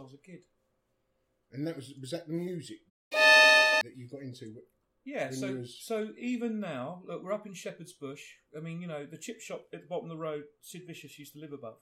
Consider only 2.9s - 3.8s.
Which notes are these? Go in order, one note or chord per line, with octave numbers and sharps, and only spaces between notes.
D#5 A5